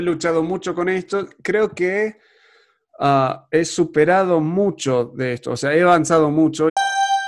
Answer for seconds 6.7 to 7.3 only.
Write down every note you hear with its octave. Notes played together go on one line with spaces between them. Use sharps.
G5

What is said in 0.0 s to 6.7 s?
luchado mucho con esto. Creo que uh, he superado mucho de esto, o sea, he avanzado mucho